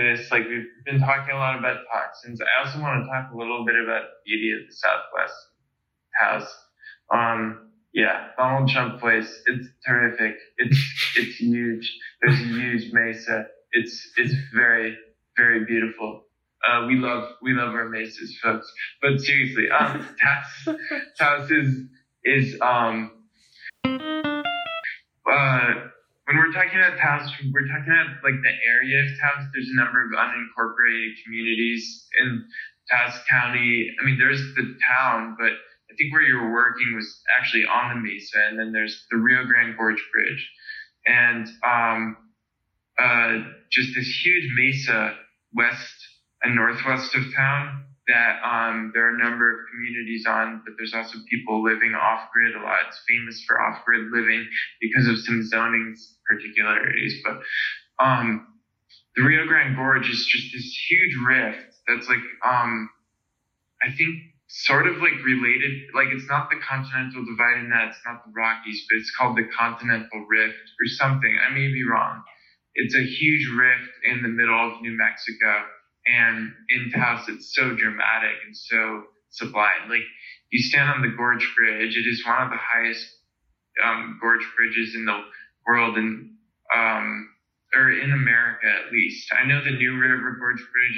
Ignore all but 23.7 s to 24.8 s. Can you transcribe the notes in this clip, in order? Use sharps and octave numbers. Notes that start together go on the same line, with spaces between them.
C4
D#4
D4
F5
E5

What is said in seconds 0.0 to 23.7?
this, like we've been talking a lot about toxins. I also want to talk a little bit about beauty of the Southwest house. Um, yeah, Donald Trump Place. It's terrific. It's it's huge. There's a huge mesa. It's it's very very beautiful. Uh, we love we love our mesas, folks. But seriously, um, Taos Taos is is um